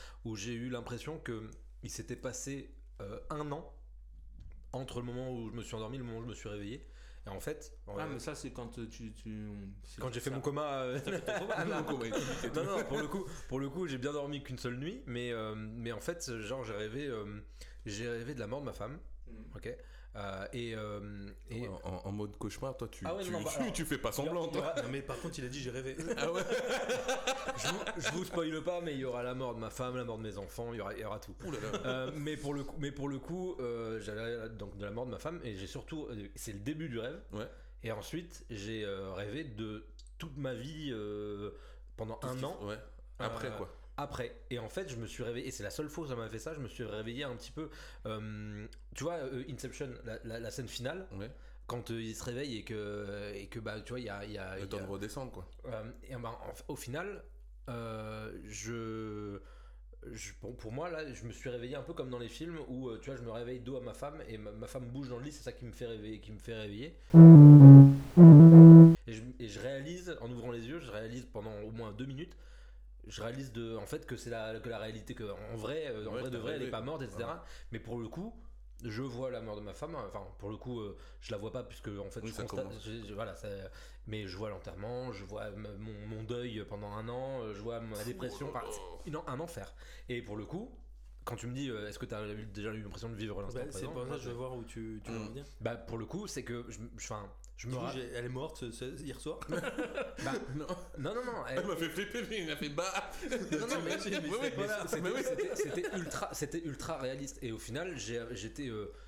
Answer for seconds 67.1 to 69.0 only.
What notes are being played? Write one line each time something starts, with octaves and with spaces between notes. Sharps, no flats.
E3
D3
C#3
F3
E3
D3
E3
E3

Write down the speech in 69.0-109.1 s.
Et je, et je réalise, en ouvrant les yeux, je réalise pendant au moins deux minutes, je réalise de, en fait que c'est la, que la réalité, que en vrai, euh, en Ouais, vrai de vrai, elle est pas morte, etc. Ouais. Mais pour le coup, je vois la mort de ma femme. Enfin, pour le coup, euh, je la vois pas puisque en fait, Oui, je constate. commence. je- je- voilà, ça- mais je vois l'enterrement, je vois mon, mon deuil pendant un an, je vois ma dépression. Enfin, c'est une- un enfer. Et pour le coup, quand tu me dis, euh, est-ce que tu as déjà eu l'impression de vivre l'instant Bah, c'est présent pour ça que je veux voir où tu, tu veux Mm. en venir Bah, pour le coup, c'est que je, je- enfin, je me Du coup, elle est morte ce- ce- hier soir Non. Non, non, non. elle- Elle m'a fait flipper, mais il a fait bah Non, non, mais, Oui, oui, mais voilà. c'était- Mais oui. c'était- ultra, c'était ultra réaliste. Et au final, j'étais, euh,